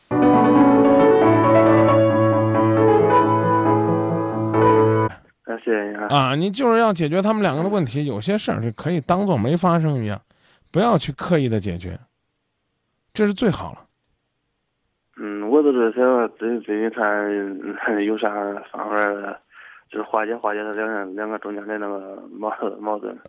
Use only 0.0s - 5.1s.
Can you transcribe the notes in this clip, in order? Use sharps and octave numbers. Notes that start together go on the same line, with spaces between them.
B2 D4
B3
B2 A3
B3
B2 C#4
A4
B2
C#5
E3 A4
F#4
A2 E4
E4
A2 C#5
E5
A2 D5
C#5
A2 C#5
A2
A2
A2
A2 A4
G#4
E3 G#4
B4
A2
E3
A2 G#4
E3
E3
A2
A2 A4
B4
A4
A2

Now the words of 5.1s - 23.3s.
啊。啊，你就是要解决他们两个的问题，有些事儿是可以当做没发生一样，不要去刻意的解决，这是最好了。嗯，我都是想最最近看嗯有啥方法，就是化解化解他两人两个中间的那个矛盾矛盾。